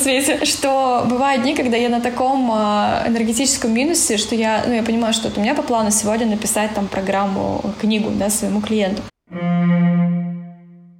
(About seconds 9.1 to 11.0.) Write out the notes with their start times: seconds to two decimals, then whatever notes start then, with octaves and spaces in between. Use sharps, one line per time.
9.33 F3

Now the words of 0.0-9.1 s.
свете, что бывают дни, когда я на таком а, энергетическом минусе, что я, ну, я понимаю, что у меня по плану сегодня написать там программу, книгу, да, своему клиенту.